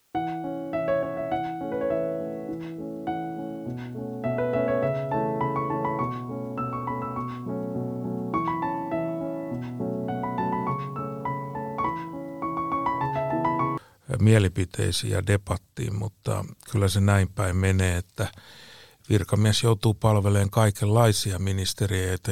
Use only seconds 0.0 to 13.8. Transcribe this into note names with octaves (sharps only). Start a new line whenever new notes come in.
E3 F#5
C#4
E3 E5
C#5
C#4 C#5
E5
E3 F#5
A3 C#4
B4
C#5
E3 E5
A3 C#4
E3
A3 C#4
E3 F#5
A3 C#4
B2
A3 C#4
B2 E5
B4
A3 C#4 E5
C#5
C#3 E5
E3 A3 C#4 A5
C#3 B5
C#6
E3 A3 C#4 A5
B5
B2 C#6
A3 C#4
B2 E6
C#6
A3 C#4 B5
E6
B2 C#6
F#3 A3 C#4
B2
F#3 A3 C#4
E3 C#6
B5
C#4 A5
E3 E5
C#4
B2
F#3 A3 C#4
B2 F#5
B5
F#3 A3 C#4 A5
B5
C#3 C#6
A3 C#4 E6
C#3 B5
A3 C#4 A5
C#6
E3 B5
C#4
E3 C#6
C#6
C#4 C#6
B5
C#3 A5
E5
E3 B3 A5
B5
C#3 C#6